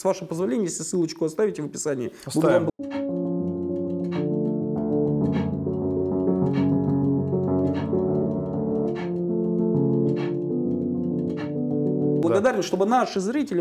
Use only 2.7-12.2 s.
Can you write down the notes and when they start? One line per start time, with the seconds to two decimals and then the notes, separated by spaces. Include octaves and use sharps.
2.79 C#4
2.94 C#4
3.09 F3
3.25 F3
3.40 F#2
3.55 F3
3.69 C#4
3.85 F3
4.00 F3
4.15 D3
4.30 A3
4.45 A3
4.60 D3
4.76 D2
4.90 D3
5.06 D2
5.21 F#2
5.36 F#2
5.51 F#2
5.66 F#3
5.81 F#2
5.96 F#3
6.11 F#2
6.27 F#3
6.42 C#3
6.57 F#2
6.72 C#3
6.87 C#3
7.02 C#3
7.17 F#2
7.32 F#3
7.47 F#2
7.63 D3
7.78 D2
7.93 F#3
8.08 D2
8.23 F#3
8.38 D2
8.53 D2
8.68 D3
8.84 F4
8.98 F3
9.14 F3
9.29 A3
9.44 F3
9.59 A3
9.74 C#3
9.89 F3
10.05 D3
10.20 F3
10.34 F3
10.50 B3
10.65 F#2
10.80 B3
10.95 F3
11.10 D3
11.26 D3
11.40 D3
11.55 B3
11.70 D3
11.86 F#3
12.01 D3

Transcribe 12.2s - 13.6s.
благодарен, чтобы наши зрители